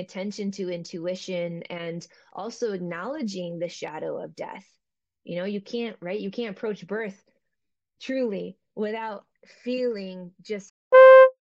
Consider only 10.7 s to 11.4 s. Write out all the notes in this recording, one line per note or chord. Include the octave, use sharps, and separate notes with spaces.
C5